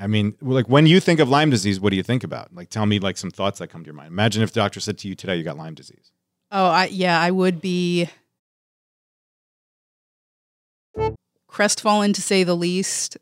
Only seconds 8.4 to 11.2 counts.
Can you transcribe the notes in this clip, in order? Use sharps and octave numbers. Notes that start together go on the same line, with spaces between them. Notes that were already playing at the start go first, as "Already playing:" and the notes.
D2 A2 A4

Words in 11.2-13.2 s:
crestfallen to say the least.